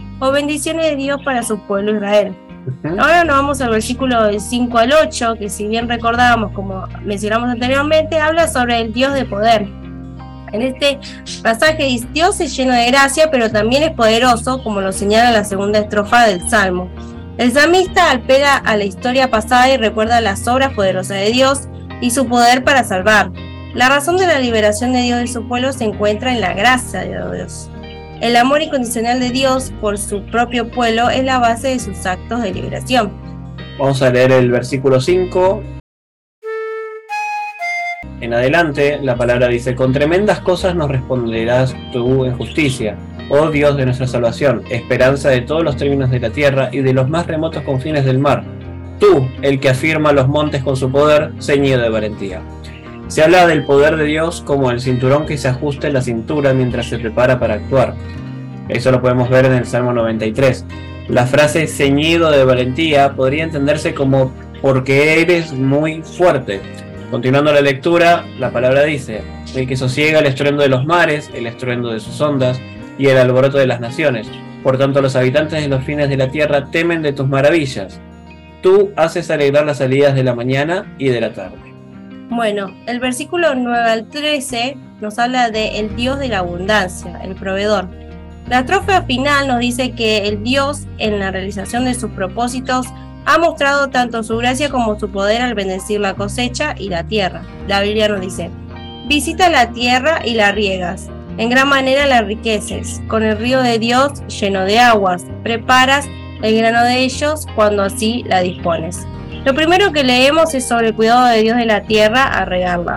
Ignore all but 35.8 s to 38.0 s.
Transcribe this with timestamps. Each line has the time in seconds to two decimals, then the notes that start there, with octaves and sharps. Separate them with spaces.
36.43 A4
37.10 G#5
37.60 F5